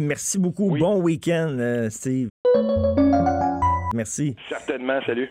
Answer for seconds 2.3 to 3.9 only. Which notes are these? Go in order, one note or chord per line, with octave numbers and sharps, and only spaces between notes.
B4
A3 C#5
C#5
F2
C#5
C#4 D5
F5
F3
F#5
F3 G#5
F2 B5